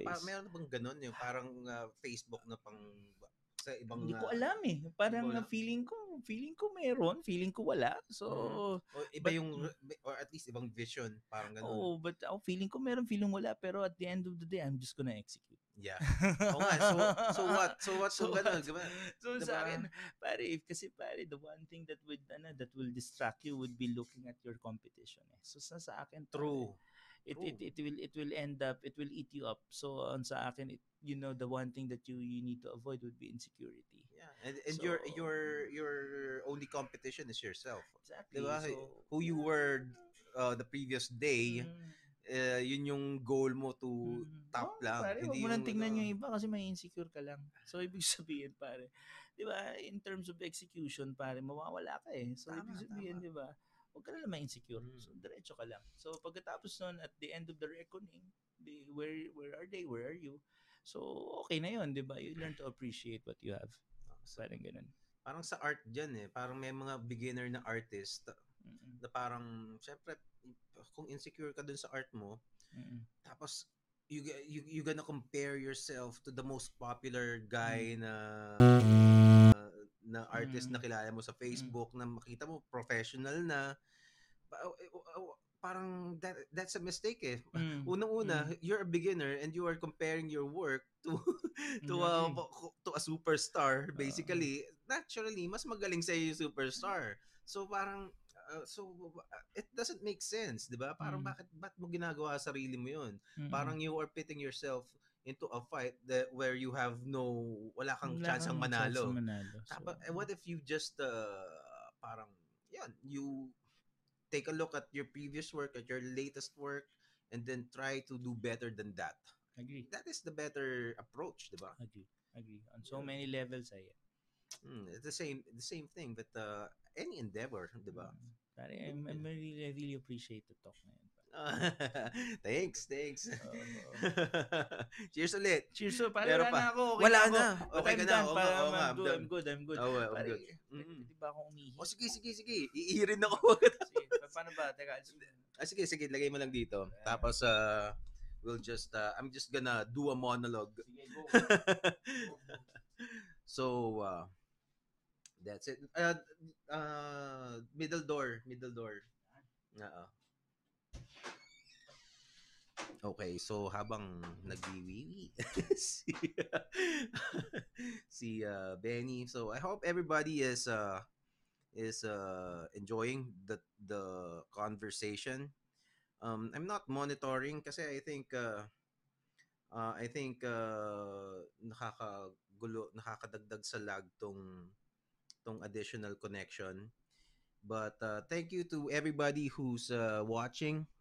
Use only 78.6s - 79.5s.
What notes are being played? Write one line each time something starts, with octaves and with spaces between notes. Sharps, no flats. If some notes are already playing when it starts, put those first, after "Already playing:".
Already playing: B2
A2